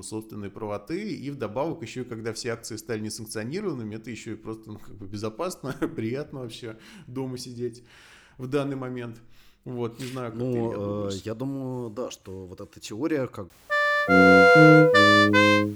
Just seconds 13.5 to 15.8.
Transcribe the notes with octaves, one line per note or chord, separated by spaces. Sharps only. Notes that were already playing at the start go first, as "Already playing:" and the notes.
D5
F#2 B4 F5
D#3
G#2 D5
C5